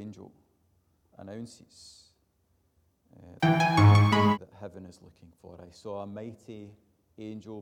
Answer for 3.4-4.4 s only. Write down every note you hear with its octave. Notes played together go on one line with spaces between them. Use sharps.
E3 G5
G#5
G#2 C#6
C#6
G#3 B5